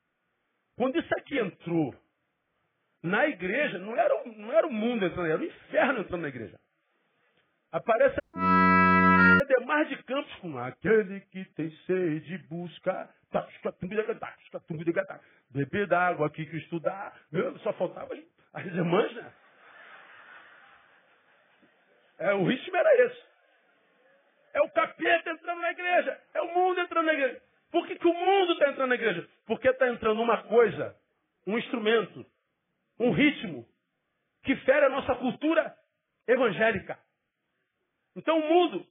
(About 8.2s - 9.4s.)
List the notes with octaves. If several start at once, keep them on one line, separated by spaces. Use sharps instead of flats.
F#2 E4
E4
A#4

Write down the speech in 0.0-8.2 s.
Quando isso aqui entrou na igreja, não era, não era o mundo entrando, era o inferno entrando na igreja. Aparece